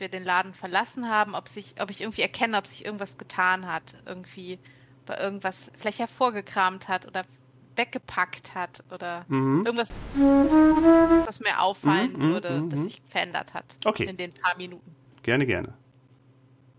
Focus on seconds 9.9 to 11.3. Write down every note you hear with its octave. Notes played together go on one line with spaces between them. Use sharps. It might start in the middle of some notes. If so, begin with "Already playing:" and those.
C#4
E4
D#4
D#4
E4
E4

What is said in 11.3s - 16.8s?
was mir auffallen Mhm, mhm, würde, mhm, das mhm. sich verändert hat Okay. in den paar Minuten. Gerne, gerne.